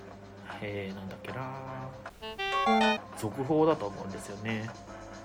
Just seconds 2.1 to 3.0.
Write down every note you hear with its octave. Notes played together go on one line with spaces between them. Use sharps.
A3
G4
C#5
A3 F5 G5
B4 D#5 A5